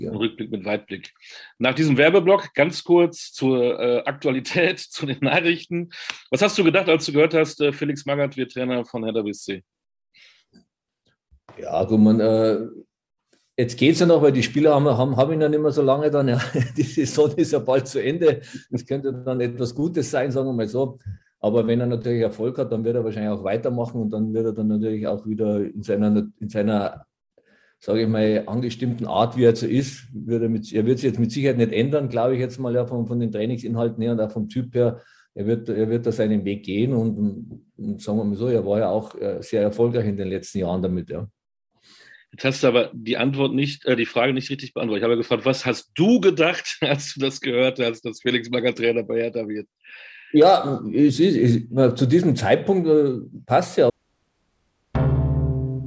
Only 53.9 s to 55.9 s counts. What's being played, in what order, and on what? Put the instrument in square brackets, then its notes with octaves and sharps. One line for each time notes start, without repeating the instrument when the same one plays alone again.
[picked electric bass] D2 [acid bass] C3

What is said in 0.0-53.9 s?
Ja. Rückblick mit Weitblick. Nach diesem Werbeblock ganz kurz zur äh, Aktualität, zu den Nachrichten. Was hast du gedacht, als du gehört hast, äh, Felix Magath wird Trainer von Hertha BSC? Ja, gut, man, äh, jetzt geht es ja noch, weil die Spieler haben, haben, haben ihn ja nicht mehr so lange dann. Ja, die Saison ist ja bald zu Ende. Das könnte dann etwas Gutes sein, sagen wir mal so. Aber wenn er natürlich Erfolg hat, dann wird er wahrscheinlich auch weitermachen und dann wird er dann natürlich auch wieder in seiner, in seiner sage ich mal, angestimmten Art, wie er so ist, wird er, mit, er wird sich jetzt mit Sicherheit nicht ändern, glaube ich jetzt mal ja von, von den Trainingsinhalten her und auch vom Typ her. Er wird, er wird da seinen Weg gehen und, und sagen wir mal so, er war ja auch äh, sehr erfolgreich in den letzten Jahren damit, ja. Jetzt hast du aber die Antwort nicht, äh, die Frage nicht richtig beantwortet. Ich habe gefragt, was hast du gedacht, als du das gehört hast, dass Felix Magath Trainer bei Hertha wird? Ja, es ist, es, zu diesem Zeitpunkt äh, passt ja.